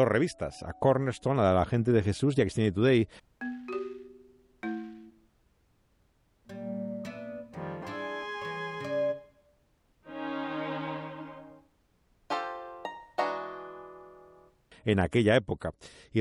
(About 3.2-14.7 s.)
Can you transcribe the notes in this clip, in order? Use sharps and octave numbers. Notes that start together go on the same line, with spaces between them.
B3
F#4 G4
A3 E4
A#2 G3
B3 D4 E5
F2 D#3 F3 G3
D4 E4 G#4 G#5 C6
E3 C#5
C#3 D5
D#3 C#4 D#4 C6
F4 G4 A4 C5
A#5
E3 G#3 D4 F#4 A#5